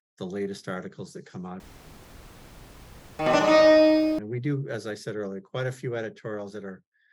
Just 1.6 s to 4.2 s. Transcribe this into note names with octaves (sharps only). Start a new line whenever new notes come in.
D#3
B2
D4
G#3
D#4